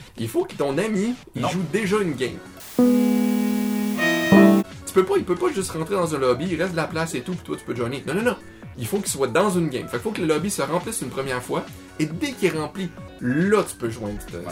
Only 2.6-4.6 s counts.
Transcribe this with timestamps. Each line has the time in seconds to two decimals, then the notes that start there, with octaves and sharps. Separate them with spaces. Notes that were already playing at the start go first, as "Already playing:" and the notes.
2.79 G#3 B3
3.98 F3 E4 D#5
4.32 G3 A3 E4